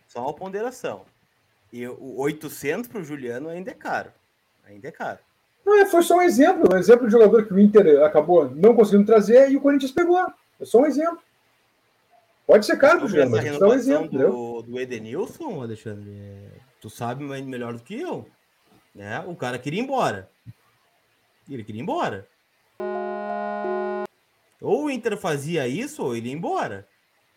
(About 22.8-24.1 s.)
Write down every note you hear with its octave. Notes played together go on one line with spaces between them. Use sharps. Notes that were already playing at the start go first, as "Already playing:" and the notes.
Already playing: G#3 F#4
F5
F5
F#4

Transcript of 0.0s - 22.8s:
Só uma ponderação. E o 800 para o Juliano ainda é caro. Ainda é caro. Não, é, foi só um exemplo. Um exemplo de jogador que o Inter acabou não conseguindo trazer e o Corinthians pegou. É só um exemplo. Pode ser caro, Juliano, mas essa um exemplo, do, do Edenilson, Alexandre, é, tu sabe melhor do que eu. Né? O cara queria ir embora. Ele queria ir embora.